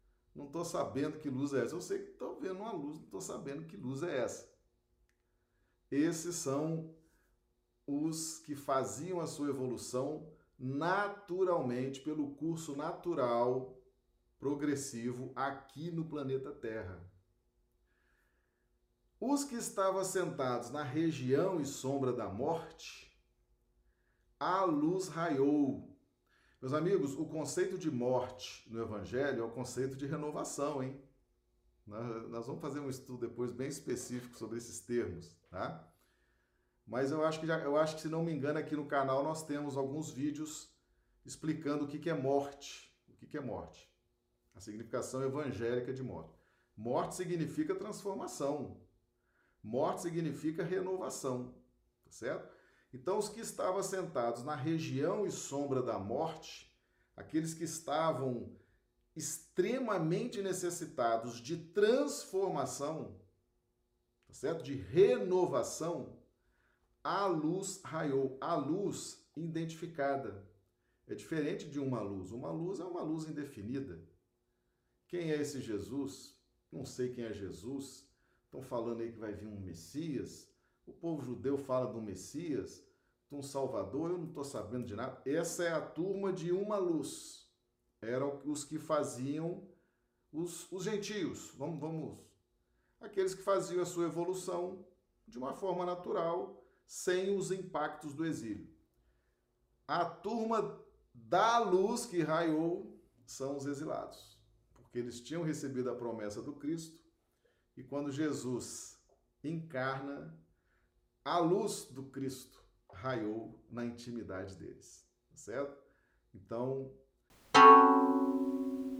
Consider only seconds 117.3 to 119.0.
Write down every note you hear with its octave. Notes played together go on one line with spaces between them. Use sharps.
C4 C#4 F#4 A4 B4 C#5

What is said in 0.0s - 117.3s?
Não estou sabendo que luz é essa. Eu sei que estou vendo uma luz, não estou sabendo que luz é essa. Esses são os que faziam a sua evolução naturalmente, pelo curso natural progressivo aqui no planeta Terra. Os que estavam sentados na região e sombra da morte a luz raiou. Meus amigos, o conceito de morte no Evangelho é o conceito de renovação, hein? Nós vamos fazer um estudo depois bem específico sobre esses termos, tá? Mas eu acho que, já, eu acho que se não me engano, aqui no canal nós temos alguns vídeos explicando o que, que é morte. O que, que é morte? A significação evangélica de morte. Morte significa transformação. Morte significa renovação, tá certo? Então, os que estavam sentados na região e sombra da morte, aqueles que estavam extremamente necessitados de transformação, tá certo? De renovação, a luz raiou, a luz identificada. É diferente de uma luz. Uma luz é uma luz indefinida. Quem é esse Jesus? Não sei quem é Jesus. Estão falando aí que vai vir um Messias. O povo judeu fala do Messias, de um Salvador, eu não estou sabendo de nada. Essa é a turma de uma luz. Eram os que faziam os, os gentios, vamos, vamos, aqueles que faziam a sua evolução de uma forma natural, sem os impactos do exílio. A turma da luz que raiou são os exilados, porque eles tinham recebido a promessa do Cristo e quando Jesus encarna, a luz do Cristo raiou na intimidade deles, tá certo? Então,